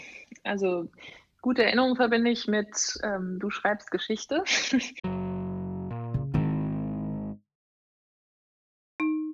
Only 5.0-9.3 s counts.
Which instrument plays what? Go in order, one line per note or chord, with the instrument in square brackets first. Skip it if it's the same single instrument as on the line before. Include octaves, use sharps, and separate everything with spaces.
[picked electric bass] F#1 F#3
A#2
[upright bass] C#3
[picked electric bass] G#1 G#2 C4 [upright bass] D#3 E4
[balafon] D#4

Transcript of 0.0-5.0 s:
also gute Erinnerungen verbinde ich mit ähm, Du schreibst Geschichte.